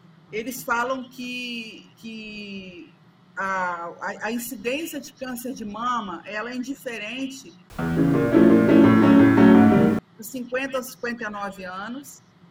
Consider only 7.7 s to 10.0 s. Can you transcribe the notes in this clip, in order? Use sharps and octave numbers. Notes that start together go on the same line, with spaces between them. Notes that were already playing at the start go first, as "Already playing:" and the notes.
E2
C#3 E3
A#2
F3 A3 C#4 E4
A#2
F3 A3 C#4 E4
A2
F#3 A3 C#4 F#4
A2
F#3 A3 C#4 F#4
G#2
D#3 G3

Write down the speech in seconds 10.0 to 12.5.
dos 50 aos 59 anos,